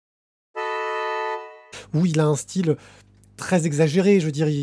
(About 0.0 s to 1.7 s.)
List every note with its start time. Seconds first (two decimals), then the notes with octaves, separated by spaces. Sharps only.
0.56 F#4 A4 D#5 A5 B5 E6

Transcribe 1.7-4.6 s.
où il a un style très exagérés. Je veux dire,